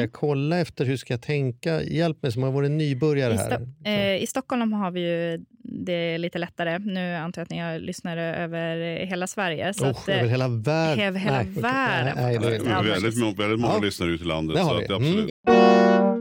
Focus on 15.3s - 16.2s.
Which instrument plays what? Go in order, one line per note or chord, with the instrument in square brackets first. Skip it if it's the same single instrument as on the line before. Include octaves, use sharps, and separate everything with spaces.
[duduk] G3 [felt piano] A#3 [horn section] F4 F#4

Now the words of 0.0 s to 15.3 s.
jag kolla efter? Hur ska jag tänka? Hjälp mig som har varit nybörjare I, här. Sto- eh, I Stockholm har vi ju det lite lättare. Nu antar jag att ni har lyssnare över hela Sverige. Så Oh, att, eh, över hela världen. över hela Nej, världen. Nej, nej, det- är väldigt, må- väldigt många Ja. lyssnare ute i landet. Så att, absolut.